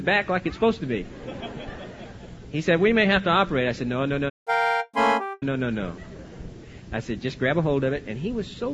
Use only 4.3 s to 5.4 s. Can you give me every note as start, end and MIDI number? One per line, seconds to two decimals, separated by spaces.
4.48 4.80 70
4.48 4.80 77
4.48 4.80 79
4.96 5.17 57
4.96 5.17 58
4.96 5.17 61
4.96 5.17 80
4.96 5.17 83
4.96 5.17 84
5.20 5.33 67